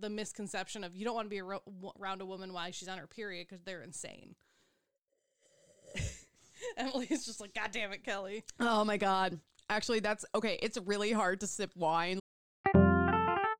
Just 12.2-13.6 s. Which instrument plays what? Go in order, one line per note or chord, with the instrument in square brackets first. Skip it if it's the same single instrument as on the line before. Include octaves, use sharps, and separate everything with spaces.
[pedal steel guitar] G4
[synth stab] F2 C3 G3 [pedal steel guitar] F4
[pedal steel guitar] G4
A4
F4
G4
A4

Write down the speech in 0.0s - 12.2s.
the misconception of you don't want to be around a woman while she's on her period because they're insane emily's just like god damn it kelly oh my god. Actually, that's okay. It's really hard to sip wine